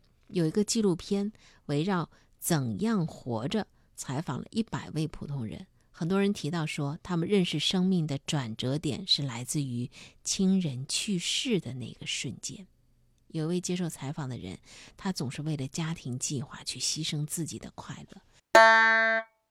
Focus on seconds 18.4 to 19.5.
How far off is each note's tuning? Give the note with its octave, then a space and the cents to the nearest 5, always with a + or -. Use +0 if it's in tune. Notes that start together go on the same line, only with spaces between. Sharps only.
A3 +30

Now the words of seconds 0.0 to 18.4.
有一个纪录片围绕怎样活着，采访了一百位普通人。很多人提到说，他们认识生命的转折点是来自于亲人去世的那个瞬间。有一位接受采访的人，他总是为了家庭计划去牺牲自己的快乐，